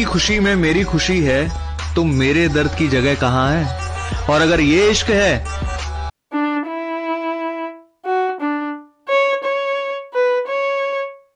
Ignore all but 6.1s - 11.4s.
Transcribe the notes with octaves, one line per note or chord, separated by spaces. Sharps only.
D4
E4
F#4
D4
C#5
C#5
B4
C#5